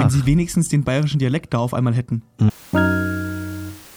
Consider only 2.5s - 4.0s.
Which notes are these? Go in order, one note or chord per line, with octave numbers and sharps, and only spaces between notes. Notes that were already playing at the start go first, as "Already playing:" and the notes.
F#2 D#4 F6 G#6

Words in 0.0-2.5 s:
Wenn sie wenigstens den bayerischen Dialekt da auf einmal hätten. Mhm.